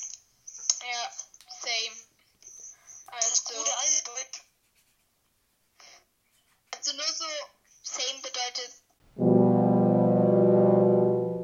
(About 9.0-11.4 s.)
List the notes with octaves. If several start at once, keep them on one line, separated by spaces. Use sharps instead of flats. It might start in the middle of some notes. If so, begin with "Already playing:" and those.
B2 F3 G3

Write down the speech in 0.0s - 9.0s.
Ja, same. Also, Gute alte Deutsch. also nur so same bedeutet